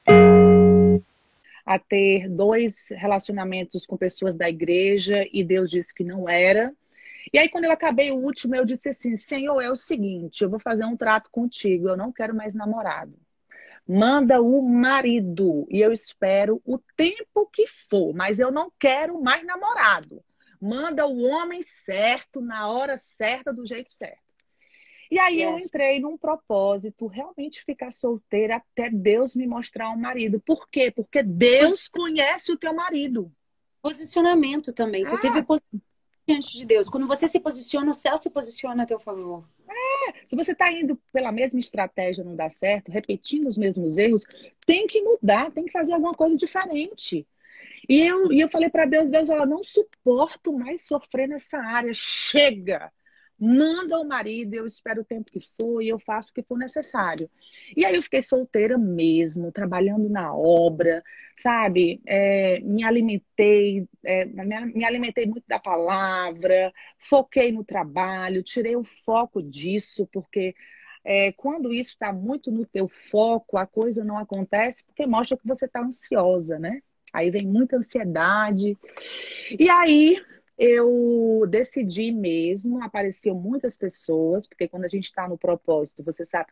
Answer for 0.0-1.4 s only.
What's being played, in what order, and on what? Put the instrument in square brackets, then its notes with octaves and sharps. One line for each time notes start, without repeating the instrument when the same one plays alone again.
[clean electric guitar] F#2 E3 G#4 F5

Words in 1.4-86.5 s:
a ter dois relacionamentos com pessoas da igreja e Deus disse que não era. E aí, quando eu acabei o último, eu disse assim: Senhor, é o seguinte, eu vou fazer um trato contigo, eu não quero mais namorado. Manda o marido e eu espero o tempo que for, mas eu não quero mais namorado. Manda o homem certo, na hora certa, do jeito certo. E aí yes. eu entrei num propósito, realmente ficar solteira até Deus me mostrar um marido. Por quê? Porque Deus conhece o teu marido. Posicionamento também. Você ah. teve posicionamento diante de Deus. Quando você se posiciona, o céu se posiciona a teu favor. É, se você está indo pela mesma estratégia não dá certo, repetindo os mesmos erros, tem que mudar, tem que fazer alguma coisa diferente. E eu, e eu falei para Deus, Deus, eu não suporto mais sofrer nessa área. Chega! Manda o marido, eu espero o tempo que for e eu faço o que for necessário. E aí eu fiquei solteira mesmo, trabalhando na obra, sabe? É, me alimentei, é, me alimentei muito da palavra, foquei no trabalho, tirei o foco disso, porque é, quando isso está muito no teu foco, a coisa não acontece porque mostra que você está ansiosa, né? Aí vem muita ansiedade. E aí eu decidi mesmo, apareciam muitas pessoas, porque quando a gente está no propósito, você sabe